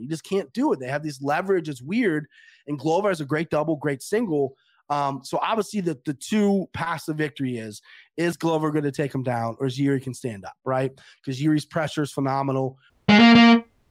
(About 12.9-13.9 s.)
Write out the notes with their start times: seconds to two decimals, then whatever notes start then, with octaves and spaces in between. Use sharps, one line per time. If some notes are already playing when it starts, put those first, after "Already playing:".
13.09 G#3
13.19 A#3
13.35 A#3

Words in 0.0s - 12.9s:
You just can't do it. They have this leverage. It's weird. And Glover has a great double, great single. Um, so obviously the the two paths to victory is is Glover going to take him down or is Yuri can stand up, right? Because Yuri's pressure is phenomenal.